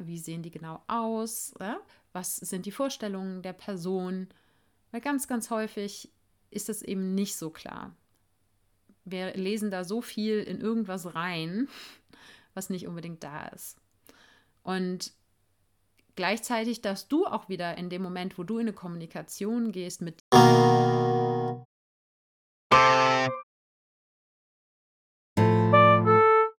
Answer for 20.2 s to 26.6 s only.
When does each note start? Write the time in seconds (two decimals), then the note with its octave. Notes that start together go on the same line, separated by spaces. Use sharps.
20.32 B2 D#3 A#3
22.72 C3 A4 C5 D6
25.37 A2 F3
25.73 D5
26.06 A4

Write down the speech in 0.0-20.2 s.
Wie sehen die genau aus? Was sind die Vorstellungen der Person? Weil ganz, ganz häufig ist das eben nicht so klar. Wir lesen da so viel in irgendwas rein, was nicht unbedingt da ist. Und Gleichzeitig darfst du auch wieder in dem Moment, wo du in eine Kommunikation gehst, mit